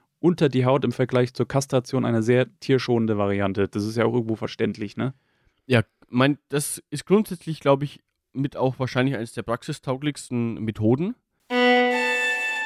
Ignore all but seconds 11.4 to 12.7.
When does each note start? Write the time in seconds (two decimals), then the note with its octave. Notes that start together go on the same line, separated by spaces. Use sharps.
11.51 B3
11.92 A5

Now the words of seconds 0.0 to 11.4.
unter die Haut im Vergleich zur Kastration eine sehr tierschonende Variante. Das ist ja auch irgendwo verständlich, ne? Ja, mein, das ist grundsätzlich, glaube ich, mit auch wahrscheinlich eines der praxistauglichsten Methoden.